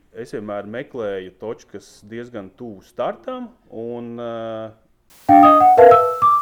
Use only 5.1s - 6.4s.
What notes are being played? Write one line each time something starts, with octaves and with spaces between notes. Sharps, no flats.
D4 F5 G5
D#5 D#6
F#5
A#4 B4 E5 F5 A5
E6
D6